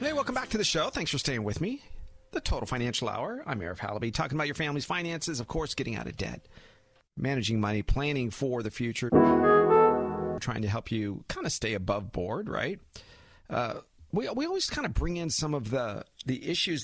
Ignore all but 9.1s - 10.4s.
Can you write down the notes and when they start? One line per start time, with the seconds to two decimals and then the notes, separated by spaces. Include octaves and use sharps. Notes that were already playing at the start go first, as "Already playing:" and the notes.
9.12 E2 D#3 G#3 B3 E4 F#4
9.40 G#4
9.67 A4